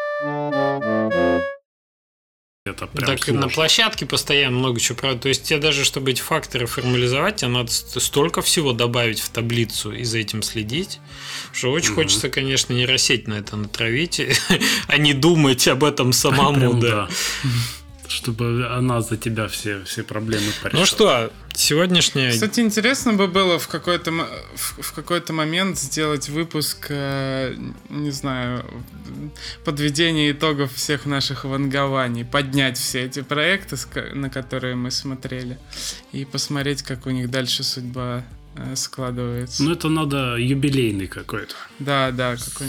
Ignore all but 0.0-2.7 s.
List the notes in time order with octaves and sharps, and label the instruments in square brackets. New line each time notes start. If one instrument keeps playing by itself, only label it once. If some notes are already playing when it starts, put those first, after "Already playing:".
Already playing: [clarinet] D5
[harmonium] D3 D4
[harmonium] C#3 C#4 [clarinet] D5
[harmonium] A2 A3 [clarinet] D5
[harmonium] F2 F3 [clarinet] C#5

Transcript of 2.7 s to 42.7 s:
это прям так и на сложно. площадке постоянно много чего правда. То есть тебе даже, чтобы эти факторы формализовать, тебе надо ст- столько всего добавить в таблицу и за этим следить, что очень Мгм. хочется, конечно, нейросеть на это натравить, а не думать об этом самому, Прям да. Чтобы она за тебя все, все проблемы порешала. Ну что, сегодняшняя... Кстати, интересно бы было в какой-то в, в какой-то момент сделать выпуск, э, не знаю, подведение итогов всех наших вангований, поднять все эти проекты, на которые мы смотрели, и посмотреть, как у них дальше судьба складывается. Ну, это надо юбилейный какой-то. да, да, какой-нибудь